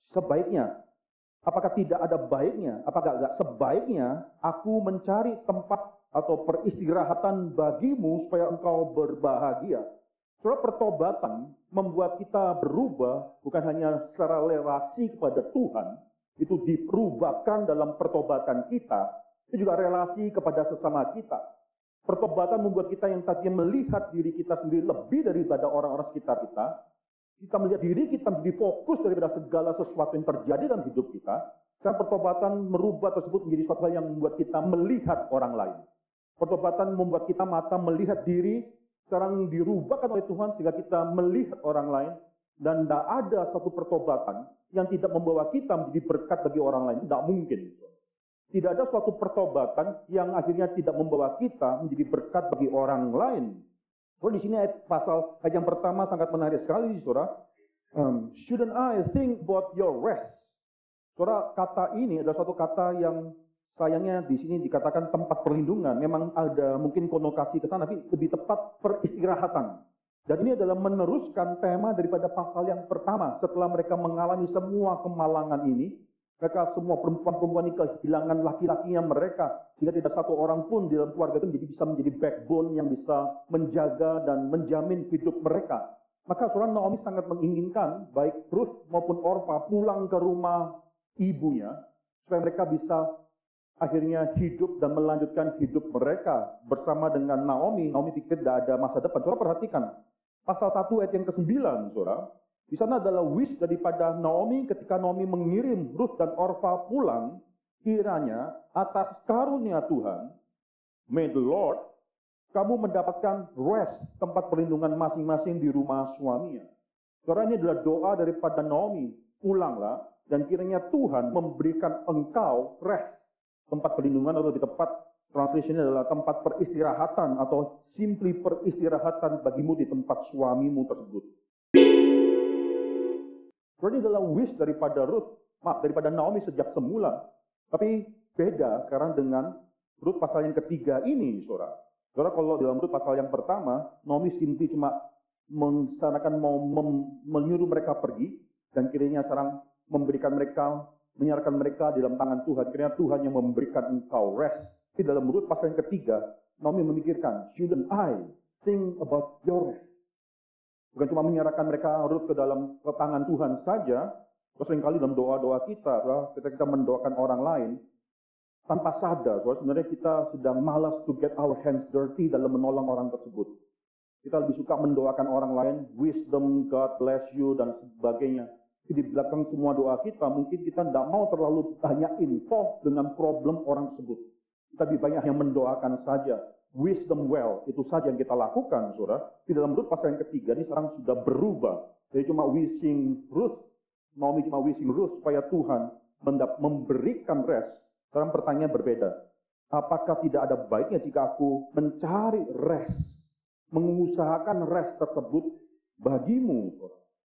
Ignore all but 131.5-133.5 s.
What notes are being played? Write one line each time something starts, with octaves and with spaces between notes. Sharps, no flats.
C#4 F4 F#4 G#4 A4 B4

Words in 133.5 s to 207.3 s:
Jadi adalah wish daripada Ruth, maaf, daripada Naomi sejak semula. Tapi beda sekarang dengan Ruth pasal yang ketiga ini, saudara. Saudara kalau dalam Ruth pasal yang pertama, Naomi simply cuma mensanakan mau mem, menyuruh mereka pergi, dan kiranya sekarang memberikan mereka, menyiarkan mereka di dalam tangan Tuhan. Kiranya Tuhan yang memberikan engkau rest. Di dalam Ruth pasal yang ketiga, Naomi memikirkan, shouldn't I think about your rest? Bukan cuma menyerahkan mereka urut ke dalam ke tangan Tuhan saja, sering kali dalam doa-doa kita, ketika kita mendoakan orang lain, tanpa sadar, sebenarnya kita sedang malas to get our hands dirty dalam menolong orang tersebut. Kita lebih suka mendoakan orang lain, wisdom, God bless you, dan sebagainya. Di belakang semua doa kita, mungkin kita tidak mau terlalu banyak info dengan problem orang tersebut. Kita lebih banyak yang mendoakan saja. Wisdom well, itu saja yang kita lakukan, saudara. Di dalam Ruth pasal yang ketiga ini sekarang sudah berubah. Jadi cuma wishing Ruth, Naomi cuma wishing Ruth supaya Tuhan memberikan rest. Sekarang pertanyaan berbeda. Apakah tidak ada baiknya jika aku mencari rest, mengusahakan rest tersebut bagimu?